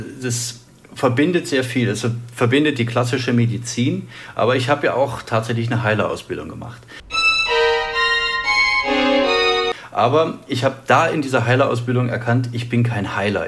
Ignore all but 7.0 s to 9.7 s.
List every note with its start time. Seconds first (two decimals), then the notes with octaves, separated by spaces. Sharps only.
7.12 E6
7.48 A#4 D#5 G5 B5
7.93 C6 F6 A#6
8.43 G#5 C6 C#7
8.84 C4 D4 G#4 C#5
9.23 F#4 A#4 D#6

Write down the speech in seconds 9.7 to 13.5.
Aber ich habe da in dieser Heilerausbildung erkannt, ich bin kein Heiler.